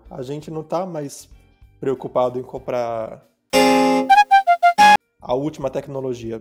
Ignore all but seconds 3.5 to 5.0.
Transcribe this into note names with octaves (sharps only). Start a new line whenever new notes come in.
F3 C4 F4 G#4 D5
G5
G#5
G5
F5
F5
G3 D4 F4 G#5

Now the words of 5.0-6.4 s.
a última tecnologia.